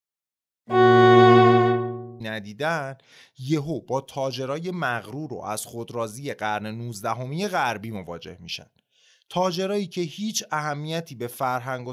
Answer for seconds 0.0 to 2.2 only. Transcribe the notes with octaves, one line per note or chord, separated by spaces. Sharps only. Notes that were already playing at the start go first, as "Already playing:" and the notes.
A#2 F#4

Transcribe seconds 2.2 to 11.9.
ندیدن یهو با تاجرای مغرور و از خودرازی قرن 19 غربی مواجه میشن. تاجرایی که هیچ اهمیتی به فرهنگ و